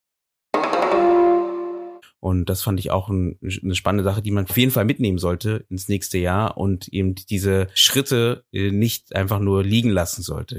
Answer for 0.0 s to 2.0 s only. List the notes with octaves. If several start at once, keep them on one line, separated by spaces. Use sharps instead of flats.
D#3
E3
F3
F#3
G3 F4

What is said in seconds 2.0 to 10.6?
Und das fand ich auch ein, eine spannende Sache, die man auf jeden Fall mitnehmen sollte ins nächste Jahr und eben diese Schritte äh, nicht einfach nur liegen lassen sollte.